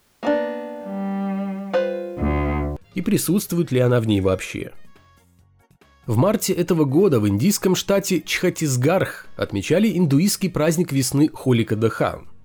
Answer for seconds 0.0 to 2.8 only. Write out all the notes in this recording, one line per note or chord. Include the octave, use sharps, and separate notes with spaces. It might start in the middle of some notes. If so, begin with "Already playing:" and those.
A#3 B3 D4
G3
F4 B4 C5
D2